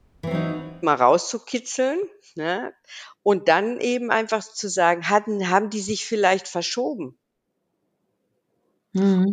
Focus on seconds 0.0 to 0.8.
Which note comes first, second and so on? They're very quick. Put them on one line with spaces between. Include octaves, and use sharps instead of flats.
E3 C4 F#3 D#4